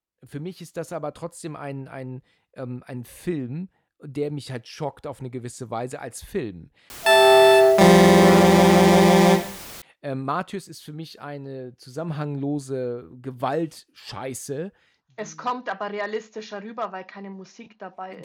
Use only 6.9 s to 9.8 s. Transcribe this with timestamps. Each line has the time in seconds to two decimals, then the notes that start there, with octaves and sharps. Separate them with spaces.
7.06 G4 E5 A5
7.78 E2 F3 G3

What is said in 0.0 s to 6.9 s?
für mich ist das aber trotzdem ein, ein, ähm, ein Film, der mich halt schockt auf eine gewisse Weise als Film.